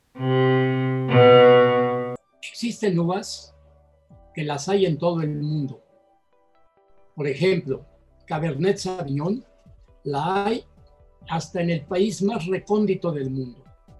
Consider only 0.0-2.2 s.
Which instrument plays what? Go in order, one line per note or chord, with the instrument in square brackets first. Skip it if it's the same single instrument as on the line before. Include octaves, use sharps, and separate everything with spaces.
[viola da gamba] C3
B2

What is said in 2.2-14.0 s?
existen uvas que las hay en todo el mundo. Por ejemplo, Cabernet Sauvignon la hay hasta en el país más recóndito del mundo.